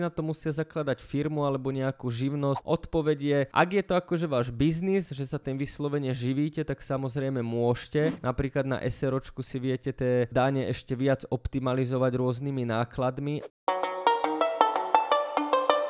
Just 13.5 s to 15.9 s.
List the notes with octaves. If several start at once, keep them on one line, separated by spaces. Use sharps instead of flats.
F#3
F#3
A#4
D#3
E5
A4
F#3
A5
D5
D4
C5
D5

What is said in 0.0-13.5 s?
si na to musia zakladať firmu alebo nejakú živnosť. Odpovedie, ak je to akože váš biznis, že sa tým vyslovene živíte, tak samozrejme môžete. Napríklad na SROčku si viete tie dane ešte viac optimalizovať rôznymi nákladmi,